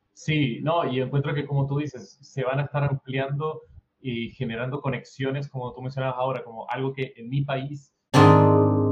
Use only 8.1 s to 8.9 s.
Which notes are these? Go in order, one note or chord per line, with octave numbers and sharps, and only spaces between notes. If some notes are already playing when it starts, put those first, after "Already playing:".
G#2 D#3 C4 D4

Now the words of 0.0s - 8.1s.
Sí, no, y encuentro que como tú dices, se van a estar ampliando y generando conexiones, como tú mencionabas ahora, como algo que en mi país